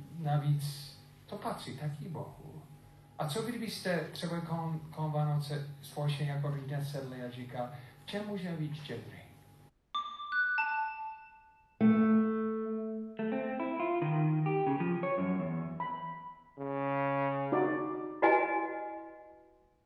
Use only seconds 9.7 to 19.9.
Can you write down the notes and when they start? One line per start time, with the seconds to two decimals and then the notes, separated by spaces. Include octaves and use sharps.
9.95 D6
10.32 F#6
10.58 A5
11.81 A3
13.19 A3
13.32 C4
13.60 E4
13.80 F4
14.02 D#3
14.46 G4
14.67 C#3
14.80 F3
15.03 C#5
15.18 F#2
15.39 E2
15.80 B5
16.58 C#3
17.52 D#4 F#4 D5
18.22 E4 F#4 B4 D#5 F#5 G#5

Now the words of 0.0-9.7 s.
navíc to patří taky Bohu. A co kdybyste třeba kolem, kolem Vánoce společně jako lidé sedli a říká, v čem můžeme být štědrý?